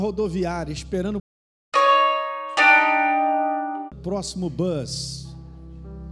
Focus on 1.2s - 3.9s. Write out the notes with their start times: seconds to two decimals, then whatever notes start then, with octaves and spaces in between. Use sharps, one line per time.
1.74 D#4 C#5
2.57 D4 D#4 G4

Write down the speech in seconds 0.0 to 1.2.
rodoviária, esperando o